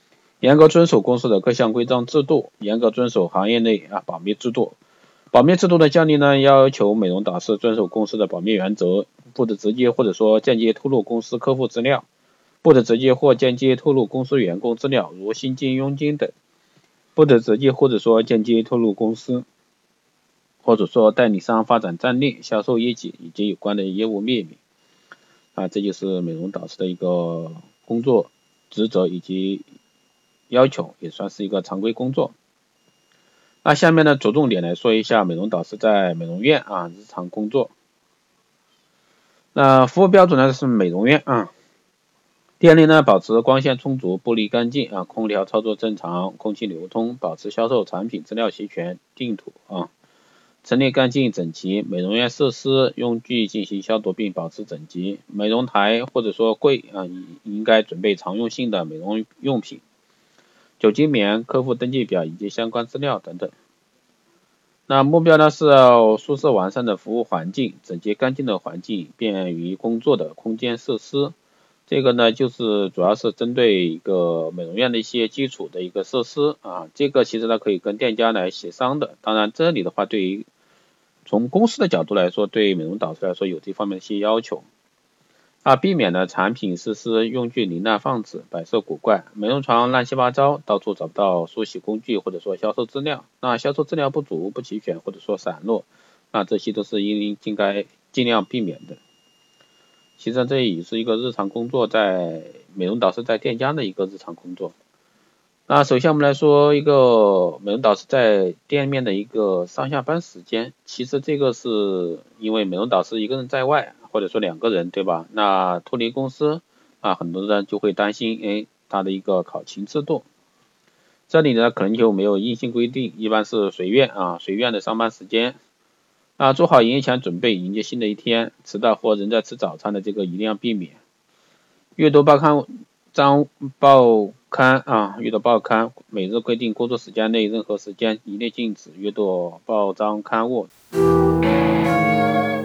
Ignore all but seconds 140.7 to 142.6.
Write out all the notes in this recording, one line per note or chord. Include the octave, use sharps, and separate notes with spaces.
E2 B2 E3 A#3 G4
C#3 A3 C#5
A2 D#3 G#3 C#5 F5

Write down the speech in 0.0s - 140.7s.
严格遵守公司的各项规章制度，严格遵守行业内啊保密制度。保密制度的建立呢，要求美容导师遵守公司的保密原则，不得直接或者说间接透露公司客户资料。不得直接或间接透露公司员工资料，如薪金、佣金等；不得直接或者说间接透露公司或者说代理商发展战略、销售业绩以及有关的业务秘密。啊，这就是美容导师的一个工作职责以及要求，也算是一个常规工作。那下面呢，着重点来说一下美容导师在美容院啊日常工作。那服务标准呢是美容院啊。店内呢，保持光线充足，玻璃干净啊，空调操作正常，空气流通，保持销售产品资料齐全，定图啊，陈列干净整齐。美容院设施用具进行消毒并保持整洁。美容台或者说柜啊，应该准备常用性的美容用品，酒精棉、客户登记表以及相关资料等等。那目标呢是要舒适完善的服务环境，整洁干净的环境，便于工作的空间设施。这个呢，就是主要是针对一个美容院的一些基础的一个设施啊，这个其实呢可以跟店家来协商的。当然，这里的话，对于从公司的角度来说，对美容导师来说有这方面的一些要求啊，避免呢产品设施用具凌乱放置、摆设古怪，美容床乱七八糟，到处找不到梳洗工具或者说销售资料，那销售资料不足、不齐全或者说散落，那这些都是应应该尽量避免的。其实这也是一个日常工作，在美容导师在店家的一个日常工作。那首先我们来说一个美容导师在店面的一个上下班时间。其实这个是因为美容导师一个人在外，或者说两个人，对吧？那脱离公司啊，很多人就会担心，哎，他的一个考勤制度。这里呢可能就没有硬性规定，一般是随愿啊，随愿的上班时间。啊，做好营业前准备，迎接新的一天。迟到或人在吃早餐的这个一定要避免。阅读报刊章报刊啊，阅读报刊，每日规定工作时间内任何时间一律禁止阅读报章刊物。